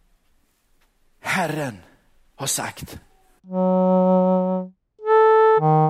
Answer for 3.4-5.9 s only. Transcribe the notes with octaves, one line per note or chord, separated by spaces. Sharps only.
F#3
A4
D#3